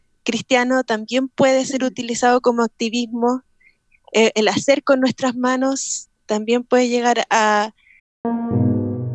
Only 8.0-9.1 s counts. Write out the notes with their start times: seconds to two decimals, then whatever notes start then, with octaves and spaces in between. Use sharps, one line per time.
8.25 A#3
8.51 G#2 B2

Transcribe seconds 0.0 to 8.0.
cristiano también puede ser utilizado como activismo, eh, el hacer con nuestras manos también puede llegar a